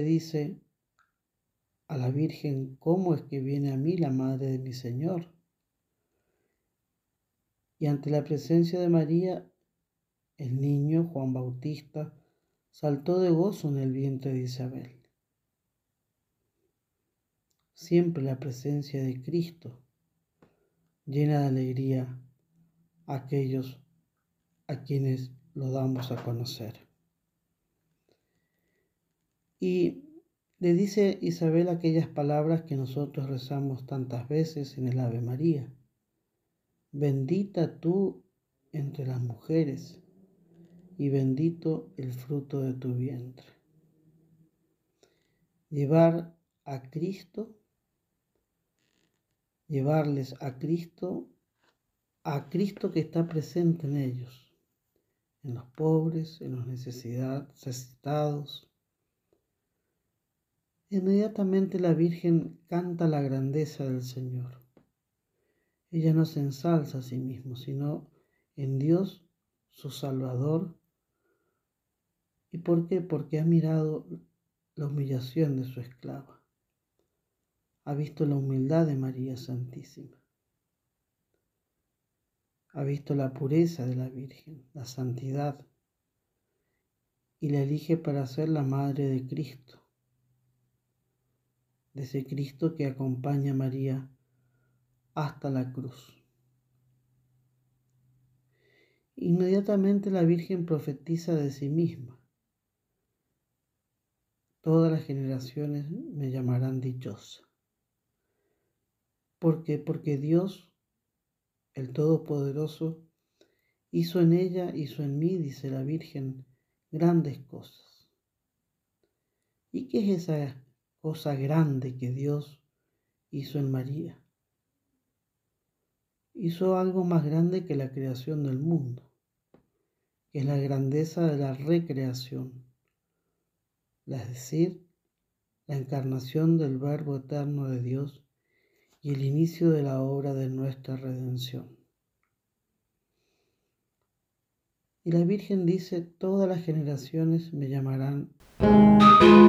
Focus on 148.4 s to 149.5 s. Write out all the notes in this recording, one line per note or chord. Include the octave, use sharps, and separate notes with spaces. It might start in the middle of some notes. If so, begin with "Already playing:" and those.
D#2 C3 G#3
D#6
D#2 G#3 F4 B4